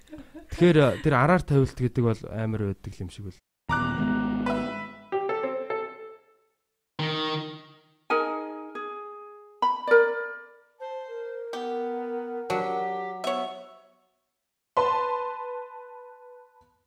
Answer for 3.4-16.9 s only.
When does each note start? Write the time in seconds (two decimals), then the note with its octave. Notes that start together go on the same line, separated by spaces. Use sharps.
3.69 D#1 E2 A#5 D6 F#6
3.98 G#1 G#3 B3
4.46 B4 E5
5.12 G4
5.29 A4
5.43 C4
5.70 A4
6.99 D#3
8.10 D#4 G#4 A#4 G#5
8.75 G#4
9.62 B5
9.87 A#4 D5
10.80 C5 A5
11.08 A#4
11.53 B3 G4
12.50 F#3 D4 G4
13.24 B3 C#5 E5
14.77 B4 A5 B5 C6